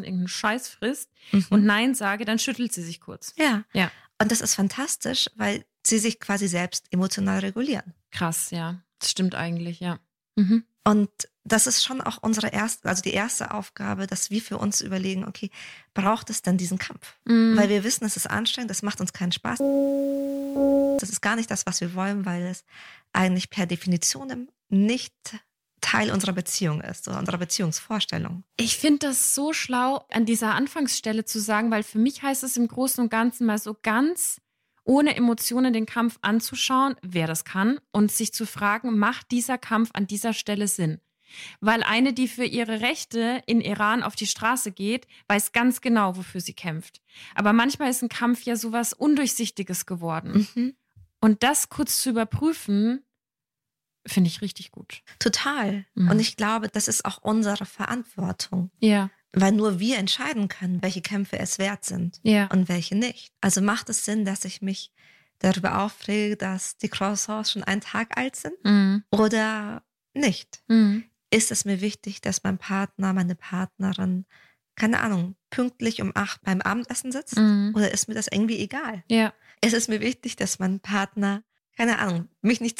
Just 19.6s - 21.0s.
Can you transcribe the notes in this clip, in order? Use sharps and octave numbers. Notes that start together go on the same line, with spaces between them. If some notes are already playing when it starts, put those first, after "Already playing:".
Already playing: C#4
C#4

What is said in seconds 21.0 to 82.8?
das ist gar nicht das, was wir wollen, weil es eigentlich per Definition nicht Teil unserer Beziehung ist, oder unserer Beziehungsvorstellung. Ich finde das so schlau, an dieser Anfangsstelle zu sagen, weil für mich heißt es im Großen und Ganzen mal so ganz ohne Emotionen den Kampf anzuschauen, wer das kann, und sich zu fragen, macht dieser Kampf an dieser Stelle Sinn? Weil eine, die für ihre Rechte in Iran auf die Straße geht, weiß ganz genau, wofür sie kämpft. Aber manchmal ist ein Kampf ja sowas Undurchsichtiges geworden. Mhm. Und das kurz zu überprüfen, finde ich richtig gut. Total. Mhm. Und ich glaube, das ist auch unsere Verantwortung, Ja, weil nur wir entscheiden können, welche Kämpfe es wert sind ja. und welche nicht. Also macht es Sinn, dass ich mich darüber aufrege, dass die Croissants schon einen Tag alt sind Mhm. oder nicht? Mhm. Ist es mir wichtig, dass mein Partner, meine Partnerin, keine Ahnung, pünktlich um acht beim Abendessen sitzt? Mhm. Oder ist mir das irgendwie egal? Ja. Ist es mir wichtig, dass mein Partner, keine Ahnung, mich nicht